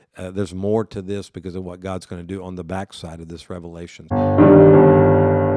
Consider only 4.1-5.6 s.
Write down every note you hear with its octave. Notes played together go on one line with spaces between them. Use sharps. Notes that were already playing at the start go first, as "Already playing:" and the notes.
Already playing: G1
G2 D#3 G3
G1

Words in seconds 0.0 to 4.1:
uh, there's more to this because of what God's going to do on the backside of this revelation.